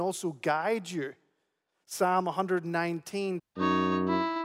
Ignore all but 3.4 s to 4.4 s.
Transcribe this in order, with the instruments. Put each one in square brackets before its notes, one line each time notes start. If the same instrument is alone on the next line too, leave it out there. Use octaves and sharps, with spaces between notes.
[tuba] F#2 [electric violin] D#4 C#5
[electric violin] E4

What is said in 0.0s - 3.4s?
also guide you. Psalm 119